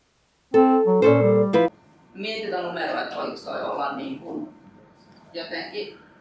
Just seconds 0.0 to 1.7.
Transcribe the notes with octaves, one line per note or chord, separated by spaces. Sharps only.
C4 A4
F#3
A#2 C#4 A4 C5
G3
F3 E4 B4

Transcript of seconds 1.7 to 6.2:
Mietitään numeroa, että voiko toi olla niin kuin jotenkin